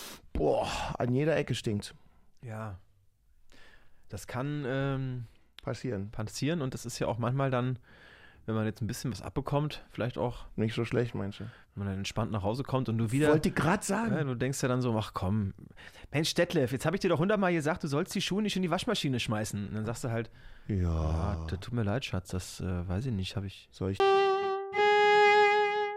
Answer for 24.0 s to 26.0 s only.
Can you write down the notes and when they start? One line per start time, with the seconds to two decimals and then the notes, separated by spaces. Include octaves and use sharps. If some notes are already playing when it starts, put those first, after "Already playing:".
Already playing: G4
24.75 G#4